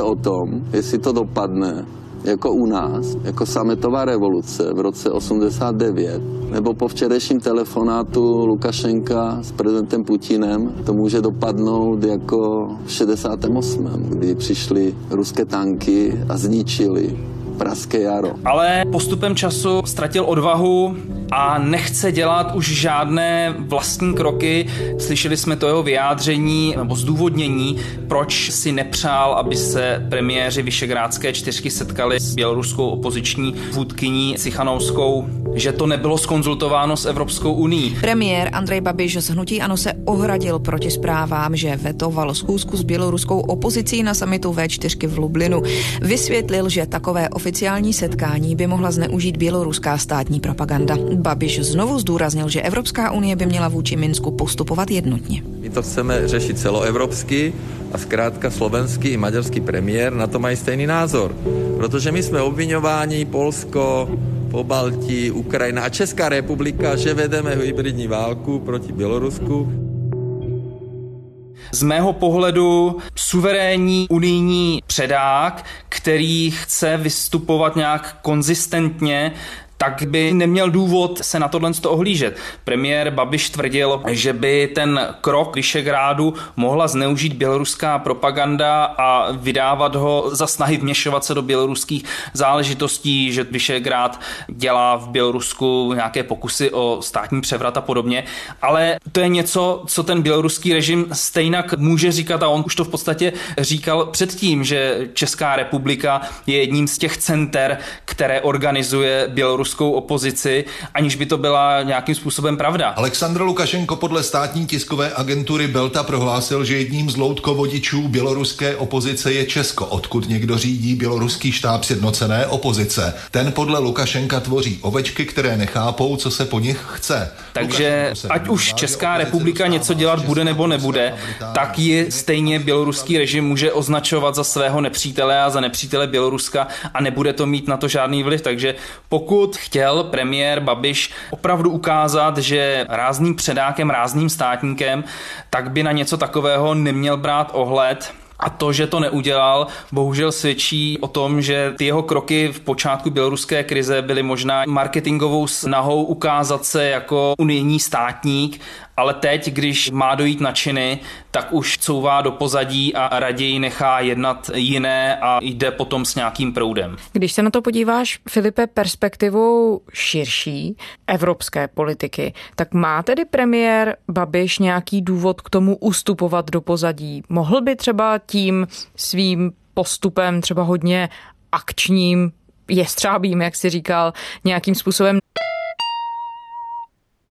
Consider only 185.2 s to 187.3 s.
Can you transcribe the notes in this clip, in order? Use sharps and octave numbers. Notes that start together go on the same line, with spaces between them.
E5 F5
A#5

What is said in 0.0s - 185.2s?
o tom, jestli to dopadne jako u nás, jako sametová revoluce v roce 89, nebo po včerejším telefonátu Lukašenka s prezidentem Putinem, to může dopadnout jako v 68., kdy přišly ruské tanky a zničili Pražské jaro. Ale postupem času ztratil odvahu a nechce dělat už žádné vlastní kroky. Slyšeli jsme to jeho vyjádření nebo zdůvodnění, proč si nepřál, aby se premiéři Vyšegrádské čtyřky setkali s běloruskou opoziční vůdkyní Cichanovskou, že to nebylo skonzultováno s Evropskou uní. Premiér Andrej Babiš z Hnutí Ano se ohradil proti zprávám, že vetoval schůzku s běloruskou opozicí na samitu V4 v Lublinu. Vysvětlil, že takové oficiální setkání by mohla zneužít běloruská státní propaganda. Babiš znovu zdůraznil, že Evropská unie by měla vůči Minsku postupovat jednotně. My to chceme řešit celoevropsky a zkrátka slovenský i maďarský premiér na to mají stejný názor. Protože my jsme obvinováni, Polsko, po Baltí, Ukrajina a Česká republika, že vedeme hybridní válku proti Bělorusku. Z mého pohledu suverénní unijní předák, který chce vystupovat nějak konzistentně tak by neměl důvod se na tohle ohlížet. Premiér Babiš tvrdil, že by ten krok Vyšegrádu mohla zneužít běloruská propaganda a vydávat ho za snahy vměšovat se do běloruských záležitostí, že Vyšegrád dělá v Bělorusku nějaké pokusy o státní převrat a podobně. Ale to je něco, co ten běloruský režim stejnak může říkat a on už to v podstatě říkal předtím, že Česká republika je jedním z těch center, které organizuje Bělorus ruskou opozici, aniž by to byla nějakým způsobem pravda. Aleksandr Lukašenko podle státní tiskové agentury Belta prohlásil, že jedním z loutkovodičů běloruské opozice je Česko, odkud někdo řídí běloruský štáb sjednocené opozice. Ten podle Lukašenka tvoří ovečky, které nechápou, co se po nich chce. Takže ať už Česká republika něco dělat bude nebo nebude, tak ji stejně běloruský režim může označovat za svého nepřítele a za nepřítele Běloruska a nebude to mít na to žádný vliv. Takže pokud chtěl premiér Babiš opravdu ukázat, že rázným předákem, rázným státníkem, tak by na něco takového neměl brát ohled. A to, že to neudělal, bohužel svědčí o tom, že ty jeho kroky v počátku běloruské krize byly možná marketingovou snahou ukázat se jako unijní státník ale teď, když má dojít na činy, tak už couvá do pozadí a raději nechá jednat jiné a jde potom s nějakým proudem. Když se na to podíváš, Filipe, perspektivou širší evropské politiky, tak má tedy premiér Babiš nějaký důvod k tomu ustupovat do pozadí? Mohl by třeba tím svým postupem třeba hodně akčním jestřábím, jak si říkal, nějakým způsobem